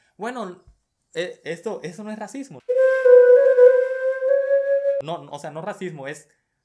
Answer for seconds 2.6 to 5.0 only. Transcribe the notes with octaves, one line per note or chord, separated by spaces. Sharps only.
B4
C5
B4
C#5
C5
B4
C5
C#5
C#5